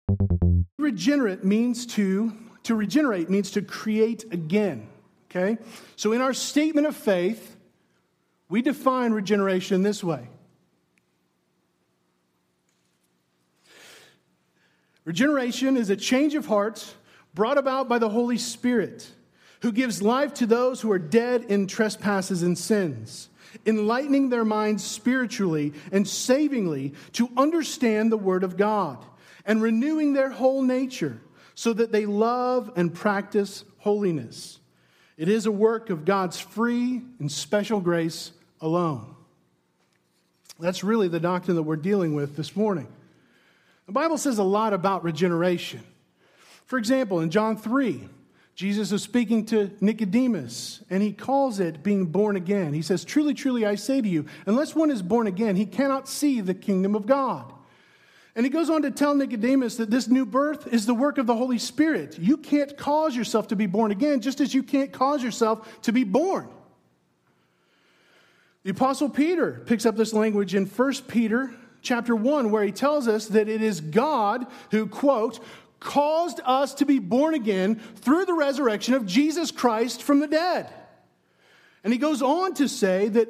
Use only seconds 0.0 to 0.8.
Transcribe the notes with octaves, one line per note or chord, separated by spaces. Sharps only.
G2
G2
F2
F2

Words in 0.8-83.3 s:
regenerate means to, to regenerate means to create again. Okay? So in our statement of faith, we define regeneration this way Regeneration is a change of heart brought about by the Holy Spirit, who gives life to those who are dead in trespasses and sins, enlightening their minds spiritually and savingly to understand the Word of God, and renewing their whole nature so that they love and practice holiness. It is a work of God's free and special grace alone. That's really the doctrine that we're dealing with this morning. The Bible says a lot about regeneration. For example, in John 3, Jesus is speaking to Nicodemus, and he calls it being born again. He says, Truly, truly, I say to you, unless one is born again, he cannot see the kingdom of God. And he goes on to tell Nicodemus that this new birth is the work of the Holy Spirit. You can't cause yourself to be born again, just as you can't cause yourself to be born. The apostle Peter picks up this language in 1 Peter chapter 1 where he tells us that it is God who quote caused us to be born again through the resurrection of Jesus Christ from the dead. And he goes on to say that